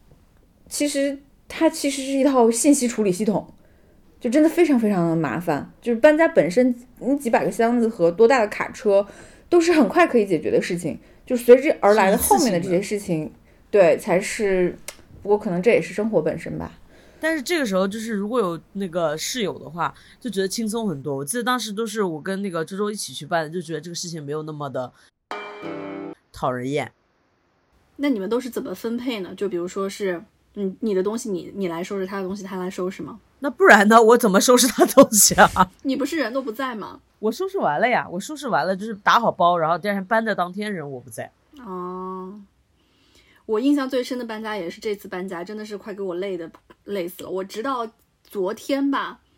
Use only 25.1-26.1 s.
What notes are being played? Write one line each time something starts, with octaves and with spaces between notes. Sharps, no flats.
G#3 G5
G2 E3 A4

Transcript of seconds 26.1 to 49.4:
讨人厌。那你们都是怎么分配呢？就比如说是，嗯，你的东西你你来收拾，他的东西他来收拾吗？那不然呢？我怎么收拾他东西啊？你不是人都不在吗？我收拾完了呀，我收拾完了就是打好包，然后第二天搬的当天人我不在。哦，我印象最深的搬家也是这次搬家，真的是快给我累的累死了。我直到昨天吧，